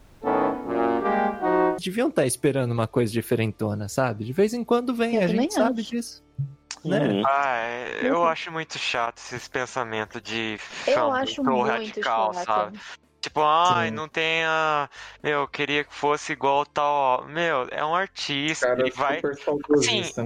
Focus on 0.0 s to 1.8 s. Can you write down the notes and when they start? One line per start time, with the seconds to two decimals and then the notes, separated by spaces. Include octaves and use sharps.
0.24 A2 D#3 B3 C#4 A4
0.65 F#2 A#2
1.02 G3 G#3 A#3 G4
1.41 F3 D#4 F#4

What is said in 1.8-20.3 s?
deviam estar esperando uma coisa diferentona, sabe? De vez em quando vem, Eu a gente sabe acho. disso. Né? Uhum. Ah, é, eu acho muito chato esses pensamentos de Eu fã acho muito muito radical, chato. sabe? Tipo, ai, Sim. não tem a. Meu, eu queria que fosse igual tal. Meu, é um artista Cara, e vai. Sim, né?